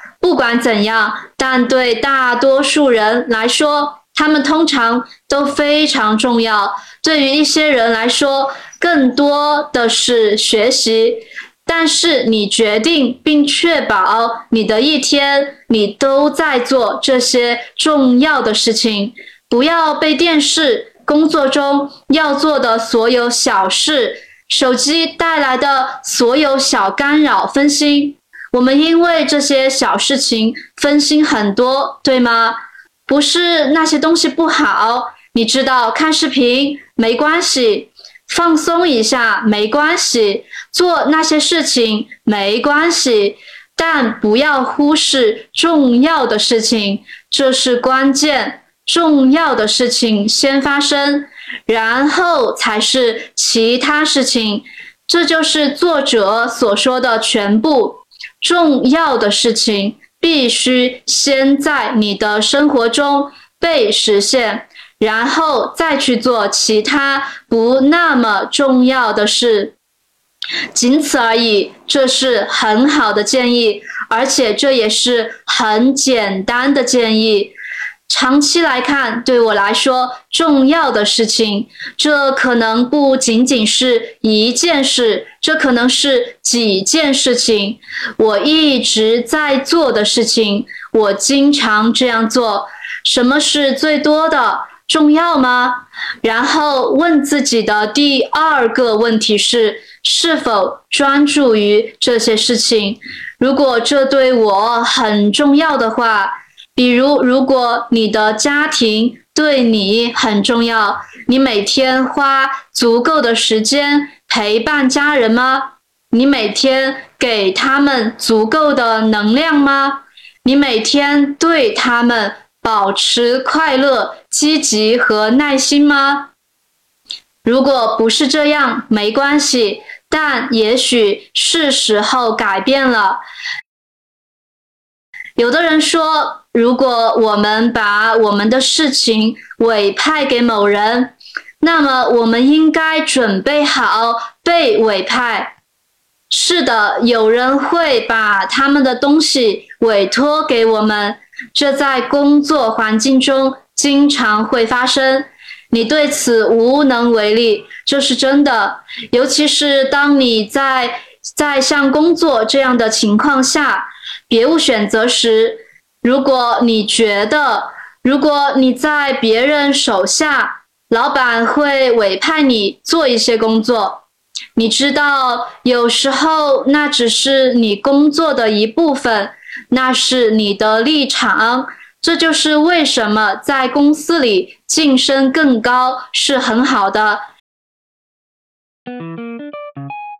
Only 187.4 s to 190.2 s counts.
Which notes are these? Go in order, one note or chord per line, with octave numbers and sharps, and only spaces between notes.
B3
E3
A#3
D4
D5
C#3
G#5